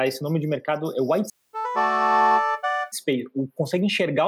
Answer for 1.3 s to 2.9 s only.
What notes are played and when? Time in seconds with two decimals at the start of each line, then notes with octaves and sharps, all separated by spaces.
1.54 A4
1.64 B4
1.75 A3 F#4 A4 D5
2.63 D5 F#5